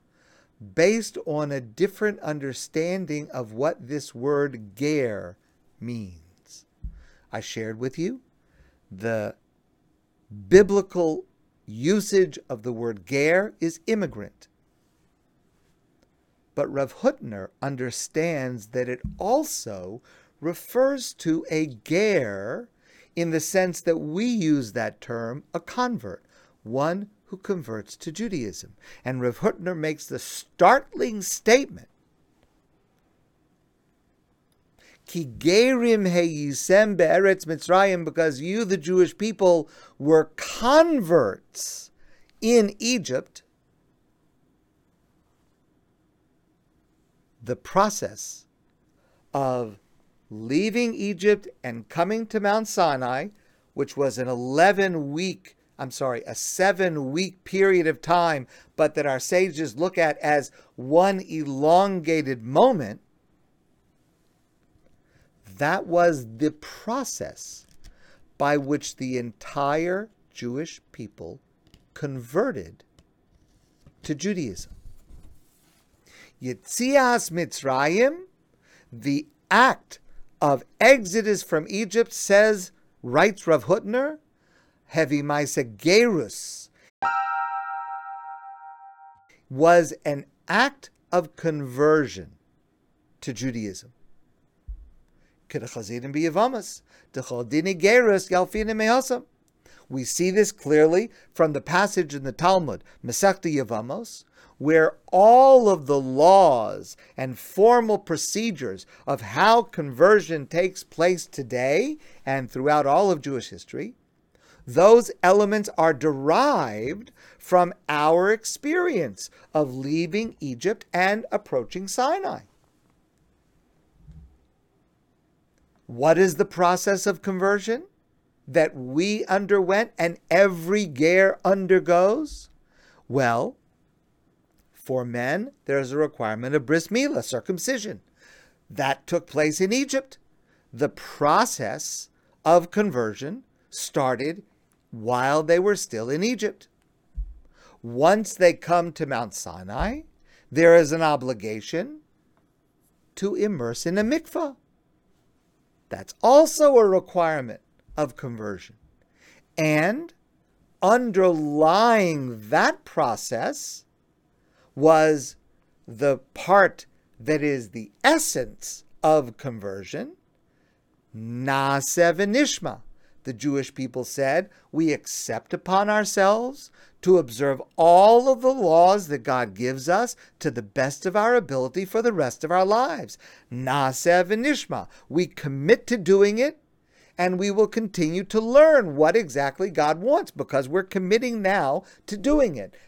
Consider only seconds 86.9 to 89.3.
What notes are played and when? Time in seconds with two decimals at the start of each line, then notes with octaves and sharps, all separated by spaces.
87.02 G5 A#5 E6 F6